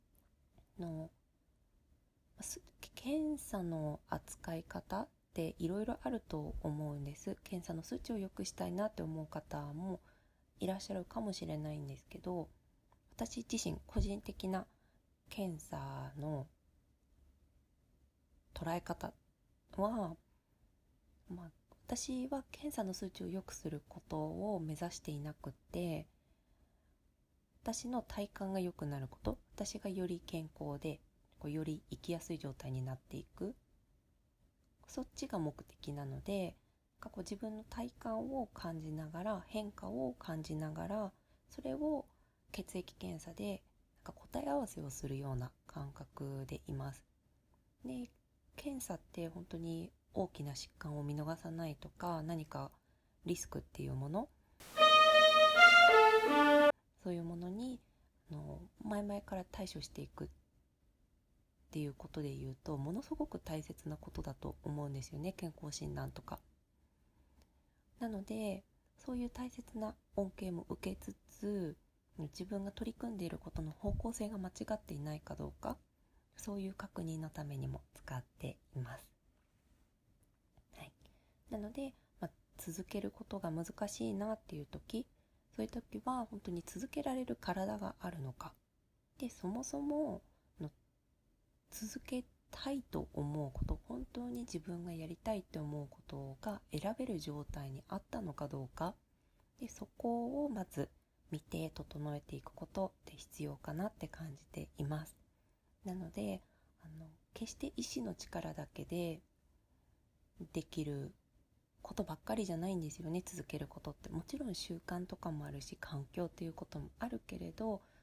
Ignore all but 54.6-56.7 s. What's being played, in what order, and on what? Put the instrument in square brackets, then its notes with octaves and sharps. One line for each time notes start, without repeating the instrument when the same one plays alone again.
[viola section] D#5
D#5
F5
A4
D4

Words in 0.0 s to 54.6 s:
の検査の扱い方っていろいろあると思うんです。検査の数値を良くしたいなって思う方もいらっしゃるかもしれないんですけど私自身個人的な検査の捉え方は、まあ、私は検査の数値を良くすることを目指していなくて私の体感が良くなること私がより健康でこうより生きやすい状態になっていく。そっちが目的なのでこう自分の体感を感じながら変化を感じながらそれを血液検査でなんか答え合わせをするような感覚でいます。で検査って本当に大きな疾患を見逃さないとか何かリスクっていうもの